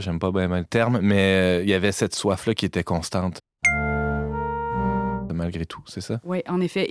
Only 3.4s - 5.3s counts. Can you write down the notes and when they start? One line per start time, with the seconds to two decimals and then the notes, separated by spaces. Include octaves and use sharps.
3.65 D2 A3 F5 C7
4.31 A#4
4.72 B1 G3